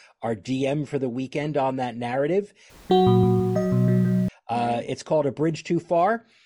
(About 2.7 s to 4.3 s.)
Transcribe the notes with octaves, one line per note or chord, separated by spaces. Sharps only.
F#3 F#4
A#2
A#2
A#2
F#3 D#5
B2
F#3
F#3